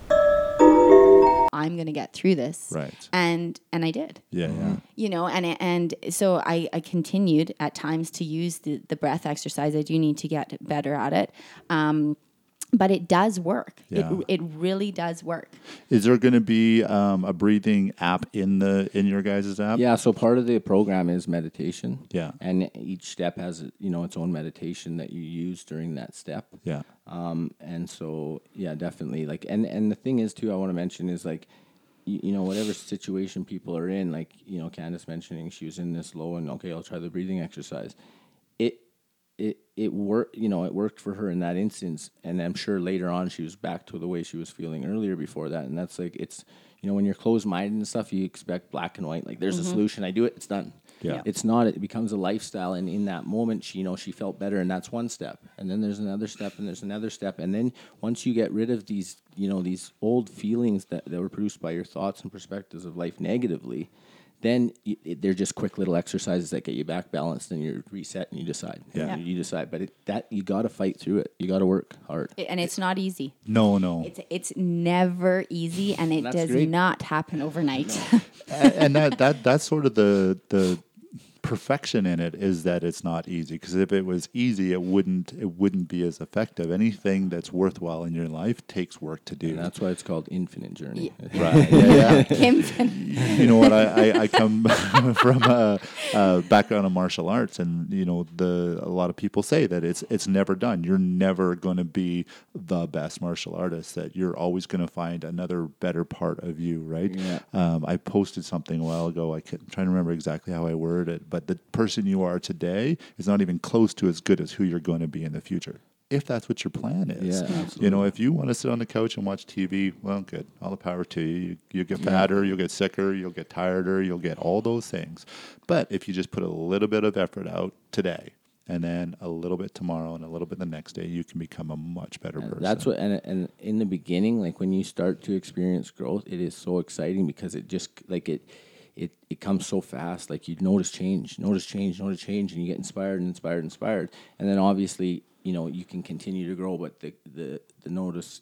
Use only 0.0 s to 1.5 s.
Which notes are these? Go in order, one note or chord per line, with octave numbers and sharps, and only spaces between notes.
D5 D#5 D6 E6
D#4 F4 G#4 B4 A#5 D#6
F4 G4 E5
G5 A#5